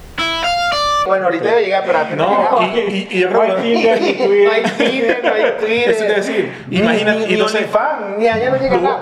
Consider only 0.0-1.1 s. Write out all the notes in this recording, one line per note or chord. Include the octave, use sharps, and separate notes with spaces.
E4
F5
D5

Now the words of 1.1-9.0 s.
Bueno, ahorita debe llegar, pero No, y, y- y yo creo No hay que Tinder ni No Twitter. hay Tinder, no hay Twitter. Eso te decir. Imagínate, ni, y ni entonces- OnlyFans, ni allá no llega tú, nada.